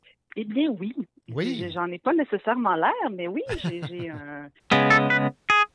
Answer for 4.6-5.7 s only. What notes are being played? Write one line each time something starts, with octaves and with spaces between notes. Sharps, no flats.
C#3 G#3 B3
A4
B4
G#4